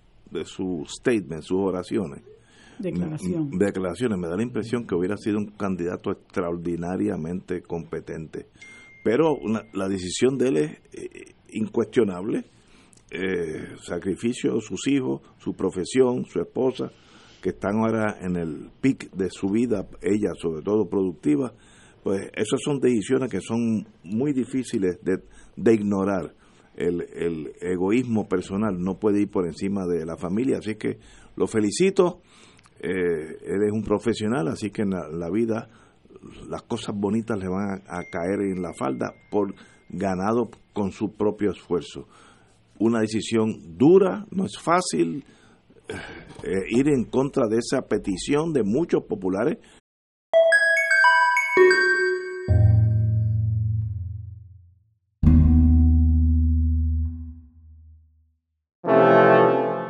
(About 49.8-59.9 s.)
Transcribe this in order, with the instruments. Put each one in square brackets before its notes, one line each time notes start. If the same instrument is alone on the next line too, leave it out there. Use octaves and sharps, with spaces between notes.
[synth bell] E5
G#6
C#7
G6
B5
C#7
F#4
G6
[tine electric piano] F2 A2
[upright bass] D#2 B3
[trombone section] C3 E3 F3 A3 C#4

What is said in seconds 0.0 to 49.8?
de su statement, sus oraciones, Declaración. declaraciones, me da la impresión que hubiera sido un candidato extraordinariamente competente. Pero la decisión de él es eh, incuestionable. Eh, sacrificio de sus hijos, su profesión, su esposa, que están ahora en el pic de su vida, ella sobre todo productiva, pues esas son decisiones que son muy difíciles de, de ignorar. El, el egoísmo personal no puede ir por encima de la familia, así que lo felicito. Eh, él un profesional, así que en la, vida las cosas bonitas le van a, caer en la falda por ganado con su propio esfuerzo. Una decisión dura, no es fácil eh, ir en contra de esa petición de muchos populares.